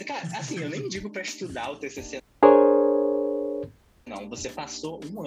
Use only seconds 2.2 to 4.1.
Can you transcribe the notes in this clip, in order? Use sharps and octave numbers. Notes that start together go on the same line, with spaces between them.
D4 G#4 A#4 C5 C#5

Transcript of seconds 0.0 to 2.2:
Cara, assim, eu nem digo pra estudar o TCC,